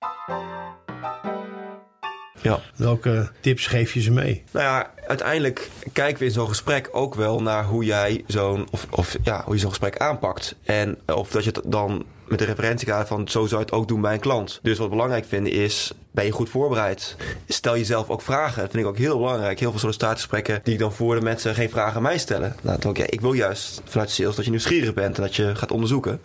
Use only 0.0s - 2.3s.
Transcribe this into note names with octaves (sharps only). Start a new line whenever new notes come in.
F5 A5 B5 C6 D#6 E6
F2 G4 C5 D5 A5 A#5
B1
D#5 G5 A5 D#6 E6
G3 A3 G4 B4 D#5 F#5
A5 C#6 D6 A6 D#7 F7